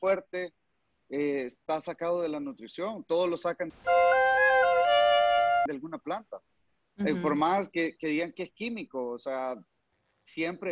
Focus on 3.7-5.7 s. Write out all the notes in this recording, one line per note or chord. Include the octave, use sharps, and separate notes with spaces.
C5 F5
G5
C5 G#5
G5
F5
F5
D5